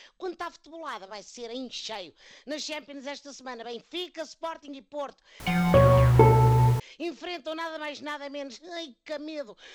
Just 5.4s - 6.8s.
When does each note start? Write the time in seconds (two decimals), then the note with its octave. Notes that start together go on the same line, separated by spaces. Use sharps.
5.47 F3 F#5
5.74 D#2 B2 C#5
5.97 C#2
6.19 A4